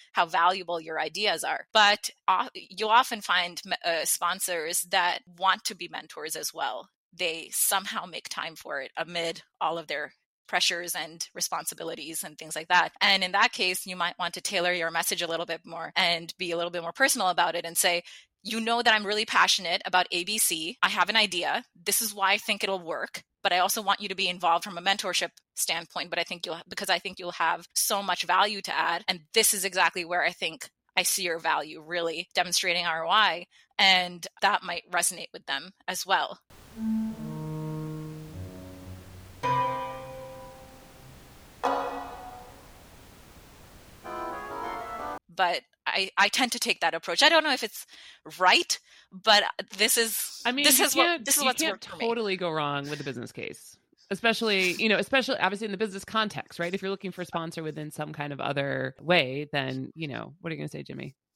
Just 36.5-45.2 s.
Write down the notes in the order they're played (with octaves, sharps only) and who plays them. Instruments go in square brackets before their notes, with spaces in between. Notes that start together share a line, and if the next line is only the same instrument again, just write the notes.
[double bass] A3
D#3
F#2
[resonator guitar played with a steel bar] C3 B4 C5
[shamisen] B3 C#4 F#5
[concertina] G#3 B3 E4 F4 G5
G#4 C#5
C#4 E4 A#4
A#3 F#4 A4 F5 C6
E5
B3 D4 G4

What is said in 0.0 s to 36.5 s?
how valuable your ideas are. But uh, you'll often find uh, sponsors that want to be mentors as well. They somehow make time for it amid all of their pressures and responsibilities and things like that. And in that case, you might want to tailor your message a little bit more and be a little bit more personal about it and say, you know that I'm really passionate about ABC. I have an idea. This is why I think it'll work. But I also want you to be involved from a mentorship standpoint. But I think you'll, because I think you'll have so much value to add. And this is exactly where I think I see your value really demonstrating ROI. And that might resonate with them as well.